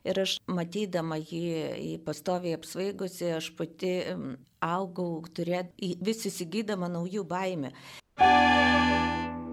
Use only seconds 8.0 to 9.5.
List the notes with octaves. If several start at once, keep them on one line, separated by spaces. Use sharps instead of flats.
E2 D4 D5 F#5 G#5